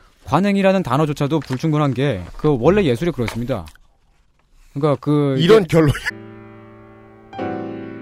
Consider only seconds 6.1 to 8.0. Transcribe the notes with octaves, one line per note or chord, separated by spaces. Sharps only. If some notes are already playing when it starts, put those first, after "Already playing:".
Already playing: A2 G3
G5
A2 E3 G3 C4 F#4 F#5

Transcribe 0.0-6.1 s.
관행이라는 단어조차도 불충분한 게 그 원래 예술이 그렇습니다. 그러니까 그 이런 결론.